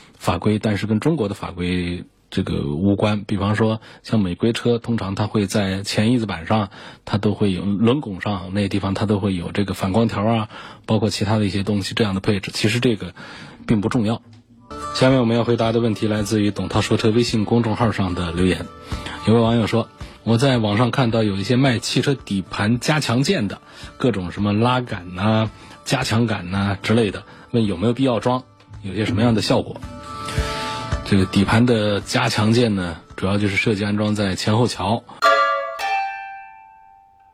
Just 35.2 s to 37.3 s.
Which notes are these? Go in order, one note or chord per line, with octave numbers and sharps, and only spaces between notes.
C#5 E5 D6 F6
G5 A5